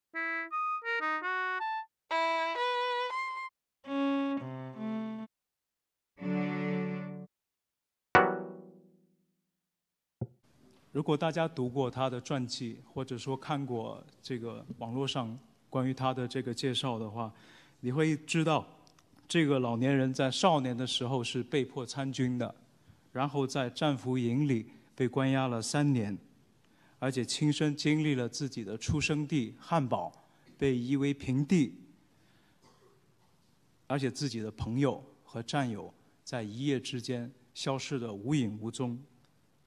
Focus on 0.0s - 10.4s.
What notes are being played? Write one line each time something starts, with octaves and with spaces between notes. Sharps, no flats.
E4
D#6
A#4
D#4
F#4
A5
E4
B4
C6
C#4
C3
A3
D3 F#3 D4
E3 F#3 G3 B3 F#4 A#4